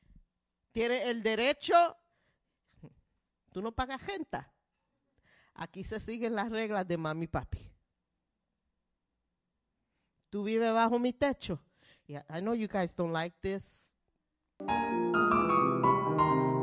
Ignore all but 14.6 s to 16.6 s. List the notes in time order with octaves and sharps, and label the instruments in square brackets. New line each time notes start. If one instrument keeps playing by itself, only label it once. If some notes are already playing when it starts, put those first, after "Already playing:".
Already playing: [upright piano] G3 D4
[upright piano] A#3 [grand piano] G#5 A#5
[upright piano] F3
[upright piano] G#3 [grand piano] D#6 F6
[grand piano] D6 E6
[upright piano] E3
[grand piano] C#6 D#6
[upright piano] C3
[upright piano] G3 [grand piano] B5 C#6
[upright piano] D#3
[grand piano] A#5 C6
[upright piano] C3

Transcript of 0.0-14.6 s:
Tiene el derecho, tú no pagas gente. Aquí se siguen las reglas de mami y papi. Tú vives bajo mi techo. I know you guys don't like this.